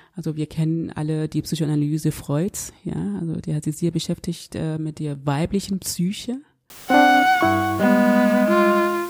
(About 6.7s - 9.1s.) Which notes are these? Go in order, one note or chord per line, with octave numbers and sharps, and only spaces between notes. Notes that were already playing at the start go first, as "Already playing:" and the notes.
C4 D4 F#5
G2 E4 C#6
G3 G#3 B3
F4